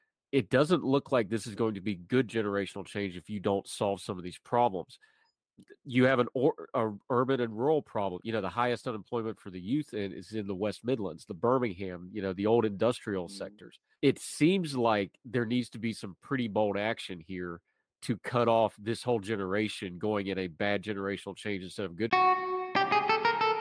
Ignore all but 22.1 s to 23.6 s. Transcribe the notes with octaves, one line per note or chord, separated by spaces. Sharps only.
F#4
G4
G#4
A4
A#4
A4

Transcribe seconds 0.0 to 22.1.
It doesn't look like this is going to be good generational change if you don't solve some of these problems you have an or, a urban and rural problem. You know, the highest unemployment for the youth in, is in the West Midlands, the Birmingham, you know, the old industrial mm. sectors. It seems like there needs to be some pretty bold action here to cut off this whole generation going in a bad generational change instead of good